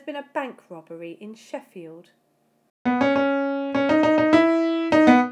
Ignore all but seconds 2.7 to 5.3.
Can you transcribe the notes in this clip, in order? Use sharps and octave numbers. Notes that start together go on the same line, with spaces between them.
B3
C#4
C#4
C#4
D#4
D#4
D#4
E4
D#4
B3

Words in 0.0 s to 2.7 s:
been a bank robbery in Sheffield.